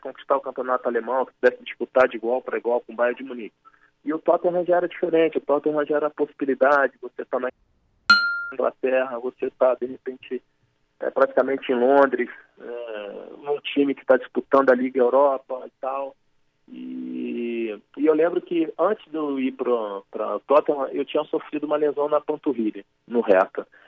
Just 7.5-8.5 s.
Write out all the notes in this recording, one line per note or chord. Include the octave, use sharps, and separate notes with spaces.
F6